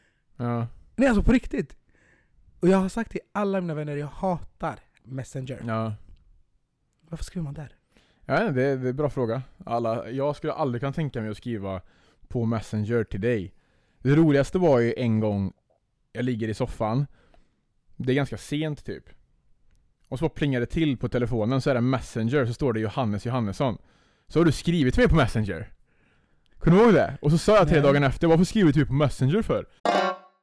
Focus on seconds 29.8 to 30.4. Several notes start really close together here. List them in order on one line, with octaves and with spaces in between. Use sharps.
A#3 F4 G3 F#4 F#3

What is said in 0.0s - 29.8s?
Ja, Nej alltså på riktigt. Och jag har sagt till alla mina vänner, jag hatar Messenger. ja. Varför skriver man där? Ja, det, det är en bra fråga. Alla, jag skulle aldrig kunna tänka mig att skriva på Messenger till dig. Det roligaste var ju en gång jag ligger i soffan. Det är ganska sent typ. Och så plingar det till på telefonen så är det Messenger, så står det Johannes Johannesson. Så har du skrivit till mig på Messenger. Kommer du ihåg det? Och så sa jag till dig Nej. dagen efter, varför skriver du typ på Messenger för?